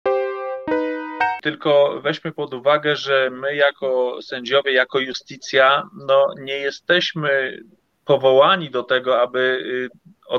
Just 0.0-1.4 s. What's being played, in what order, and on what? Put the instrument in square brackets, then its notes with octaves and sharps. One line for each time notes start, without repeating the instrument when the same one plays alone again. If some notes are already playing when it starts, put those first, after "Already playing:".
[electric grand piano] G4 C5
D#4 B4
F#5 A#5 G6 C#7 E7